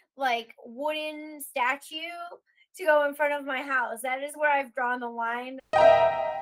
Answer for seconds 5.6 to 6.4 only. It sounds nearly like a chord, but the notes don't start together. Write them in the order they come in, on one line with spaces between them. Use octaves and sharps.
D#5 G5 A#5 E5